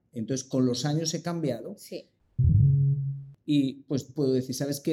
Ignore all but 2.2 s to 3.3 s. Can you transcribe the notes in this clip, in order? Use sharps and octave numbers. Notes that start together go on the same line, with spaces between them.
B2
F2
D#3
G#2
C#3